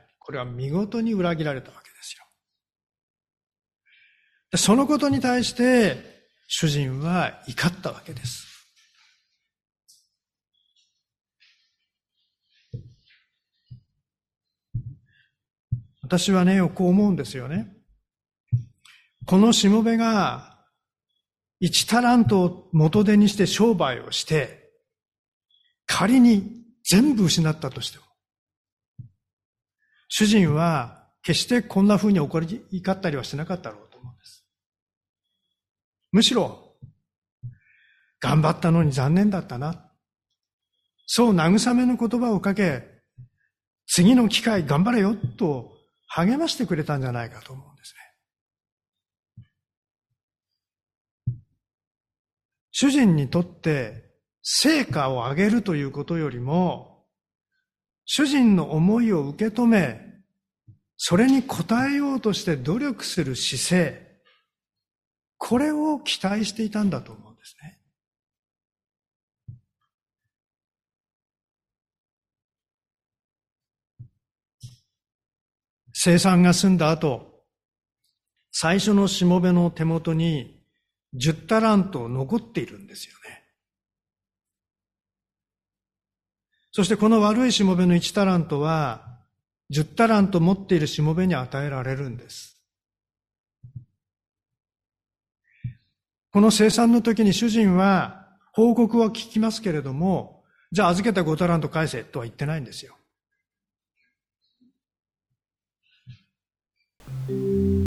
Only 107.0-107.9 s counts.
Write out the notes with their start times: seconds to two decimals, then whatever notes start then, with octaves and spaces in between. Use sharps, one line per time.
107.08 C3
107.29 G3 C4 G4
107.51 F2